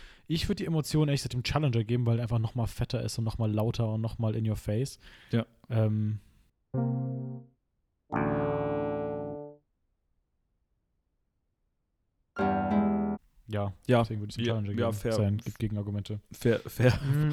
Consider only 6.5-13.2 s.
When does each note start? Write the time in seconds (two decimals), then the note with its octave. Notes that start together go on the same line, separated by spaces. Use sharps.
6.74 C3 A#3
8.12 A1 D2 D3
12.36 E2 G2 F6
12.71 G#3 E4